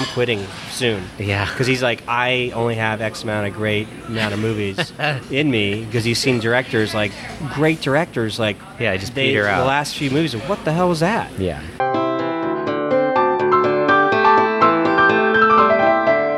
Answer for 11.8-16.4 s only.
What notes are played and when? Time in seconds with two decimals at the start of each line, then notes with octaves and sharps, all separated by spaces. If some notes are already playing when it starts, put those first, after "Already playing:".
Already playing: C3 G5 C6
11.94 E4
12.19 E3
12.43 D2
12.67 D3
12.91 C4
13.16 D2 A5 D6
13.39 D2
13.52 C6 E6
13.64 D3
13.88 G4 D6 G6
14.12 A3
14.24 A5 D6
14.37 E4
14.61 E3 C6 E6
14.85 G4
14.98 D6 G6
15.09 A3
15.34 A4 G6
15.42 E6
15.50 D6
15.58 G3 C6 E6
15.70 E5
15.79 G5
15.83 E4 E5
16.07 D3 E5